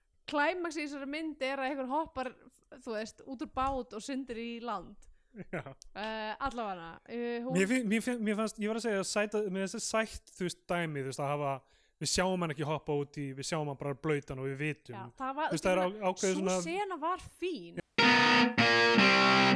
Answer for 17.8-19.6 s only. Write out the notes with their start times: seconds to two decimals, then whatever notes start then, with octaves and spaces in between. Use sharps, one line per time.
17.99 B3 A#4
18.59 A#2 A#3
18.99 G3 C4